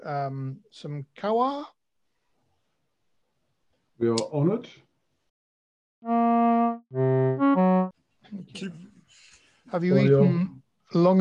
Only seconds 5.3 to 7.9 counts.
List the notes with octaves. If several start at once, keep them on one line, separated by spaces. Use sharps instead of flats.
A#3
C3
C#4
F#3